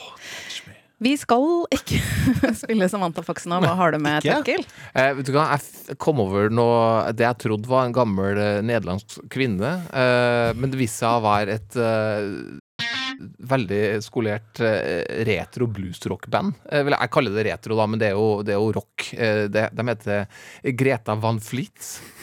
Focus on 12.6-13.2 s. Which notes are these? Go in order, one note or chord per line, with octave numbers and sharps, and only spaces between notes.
A#3
C4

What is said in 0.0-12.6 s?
Vi skal ikke spille Samantha Fox nå. Hva har du med? Torkil? Eh, vet du hva, jeg kom over noe Det jeg trodde var en gammel eh, nederlandsk kvinne, eh, men det viste seg å være et eh,